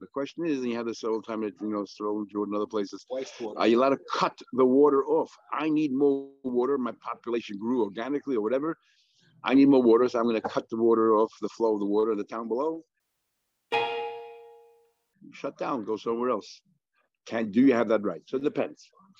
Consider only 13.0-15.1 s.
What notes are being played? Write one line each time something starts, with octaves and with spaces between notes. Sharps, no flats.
A#4 F5 G#5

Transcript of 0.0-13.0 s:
The question is, and you have this all the time at you know and Jordan, other places. Are you allowed to cut the water off? I need more water. My population grew organically or whatever. I need more water, so I'm going to cut the water off the flow of the water the town below.